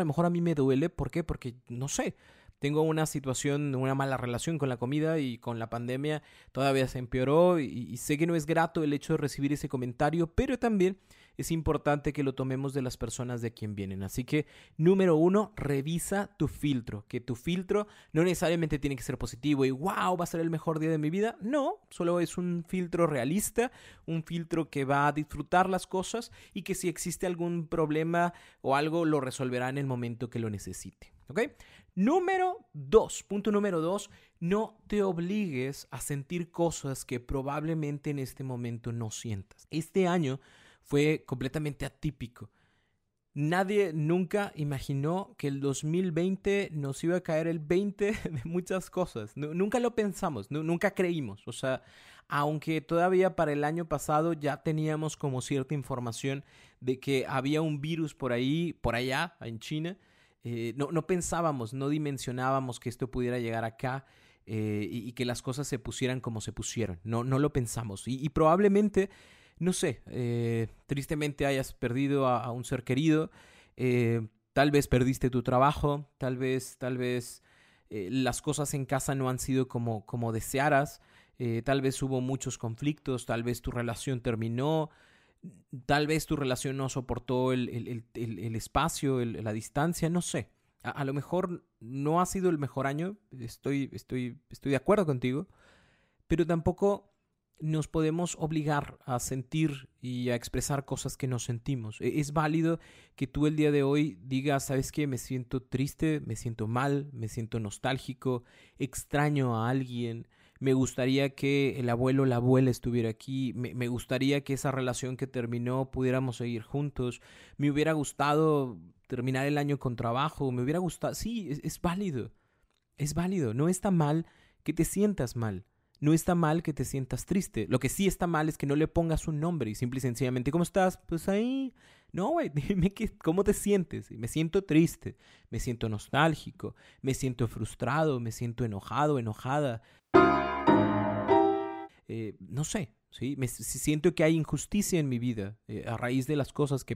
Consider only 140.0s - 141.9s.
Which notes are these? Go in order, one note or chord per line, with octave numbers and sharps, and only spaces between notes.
C#2 F4 D#6
A1 G#2 D4 A#5
E4 G4 A#5